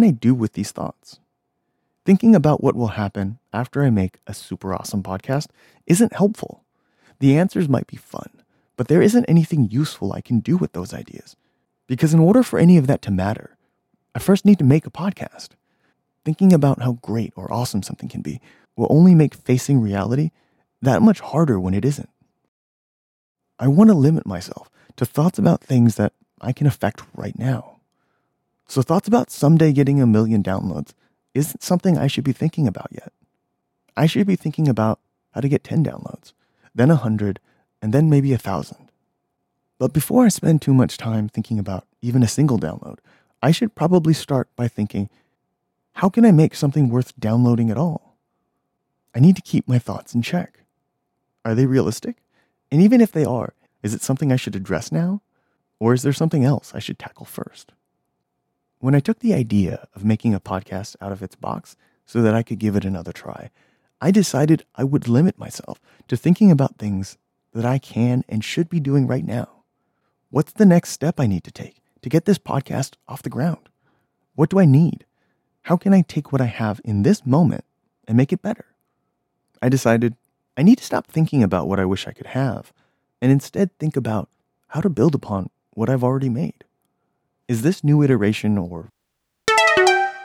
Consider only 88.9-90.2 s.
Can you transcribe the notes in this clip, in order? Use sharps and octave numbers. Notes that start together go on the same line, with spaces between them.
A4
E5
D#5
F#4
G5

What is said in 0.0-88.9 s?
I do with these thoughts? Thinking about what will happen after I make a super awesome podcast isn't helpful. The answers might be fun, but there isn't anything useful I can do with those ideas. Because in order for any of that to matter, I first need to make a podcast. Thinking about how great or awesome something can be will only make facing reality that much harder when it isn't. I want to limit myself to thoughts about things that I can affect right now. So, thoughts about someday getting a million downloads isn't something I should be thinking about yet. I should be thinking about how to get 10 downloads, then 100, and then maybe 1,000. But before I spend too much time thinking about even a single download, I should probably start by thinking, how can I make something worth downloading at all? I need to keep my thoughts in check. Are they realistic? And even if they are, is it something I should address now? Or is there something else I should tackle first? When I took the idea of making a podcast out of its box so that I could give it another try, I decided I would limit myself to thinking about things that I can and should be doing right now. What's the next step I need to take to get this podcast off the ground? What do I need? How can I take what I have in this moment and make it better? I decided I need to stop thinking about what I wish I could have and instead think about how to build upon what I've already made. Is this new iteration or